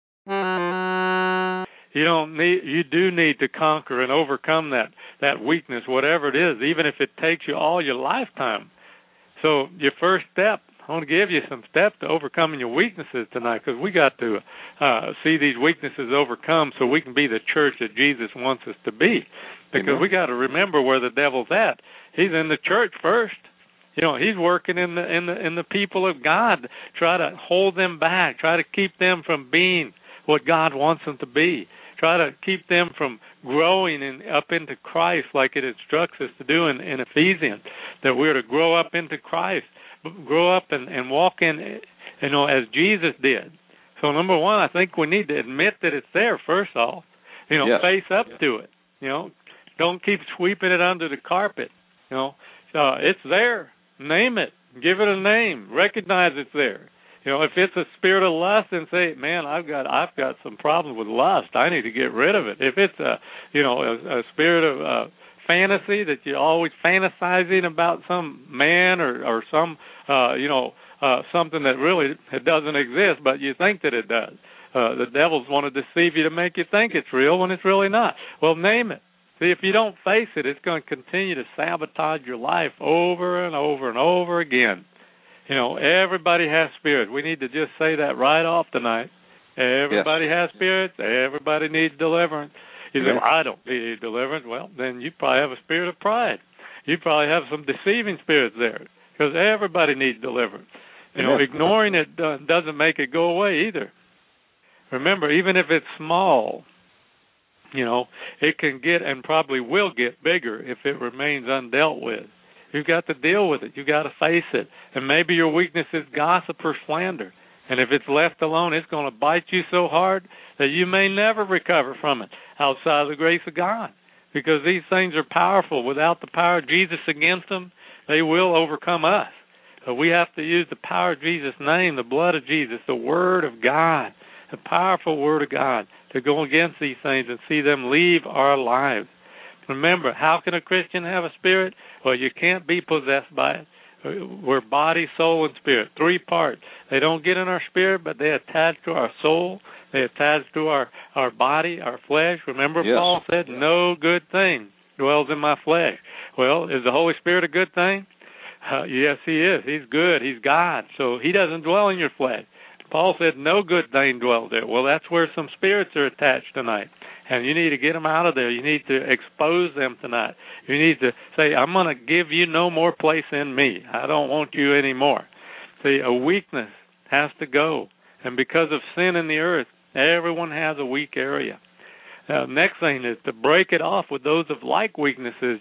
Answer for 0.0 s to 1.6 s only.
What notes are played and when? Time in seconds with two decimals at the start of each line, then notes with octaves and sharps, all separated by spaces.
0.29 G3
0.43 F#3
0.58 F3
0.71 F#3